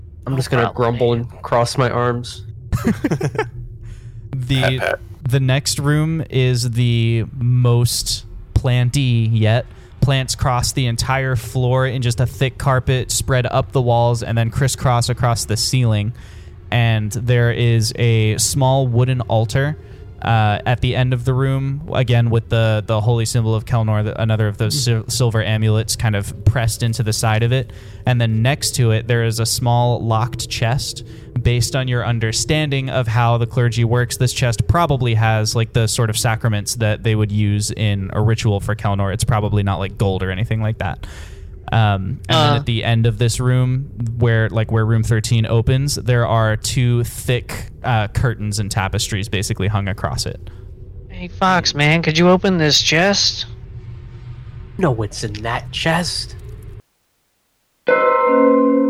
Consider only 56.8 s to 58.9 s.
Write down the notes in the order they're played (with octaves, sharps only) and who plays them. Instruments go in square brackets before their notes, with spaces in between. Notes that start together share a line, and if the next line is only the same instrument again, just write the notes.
[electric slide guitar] B4 C5 [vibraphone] D#5 A#5 E6
[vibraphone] A#3 C#4